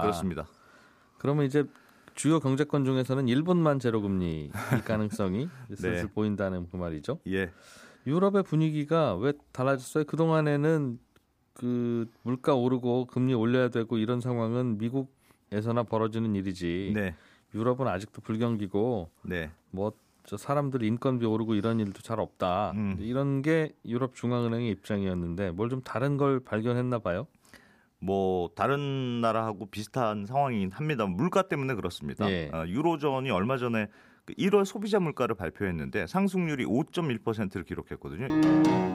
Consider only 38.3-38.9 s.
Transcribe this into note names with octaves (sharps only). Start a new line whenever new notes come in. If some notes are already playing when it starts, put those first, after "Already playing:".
Already playing: D#3
F#2
F#2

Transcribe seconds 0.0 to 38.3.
그렇습니다. 그러면 이제 주요 경제권 중에서는 일본만 제로 금리일 가능성이 슬슬 네. 보인다는 그 말이죠. 예, 유럽의 분위기가 왜 달라졌어요? 그 동안에는 그 물가 오르고 금리 올려야 되고 이런 상황은 미국 유럽에서나 벌어지는 일이지. 네. 유럽은 아직도 불경기고 네. 뭐저 사람들 인건비 오르고 이런 일도 잘 없다. 음. 이런 게 유럽 중앙은행의 입장이었는데 뭘 좀 다른 걸 발견했나 봐요. 뭐 다른 나라하고 비슷한 상황이긴 합니다. 물가 때문에 그렇습니다. 예. 어, 유로존이 얼마 전에 그 1월 소비자 물가를 발표했는데 상승률이 5.1%를 기록했거든요.